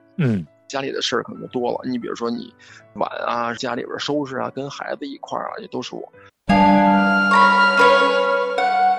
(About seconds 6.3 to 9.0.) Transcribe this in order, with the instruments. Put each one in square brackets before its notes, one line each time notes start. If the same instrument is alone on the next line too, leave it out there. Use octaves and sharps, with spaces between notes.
[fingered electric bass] G3 [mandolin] B3 F5 G#5 [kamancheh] D4
[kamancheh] F6
[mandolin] C#5 A#5 B5
C#4 B4 C#5
F#5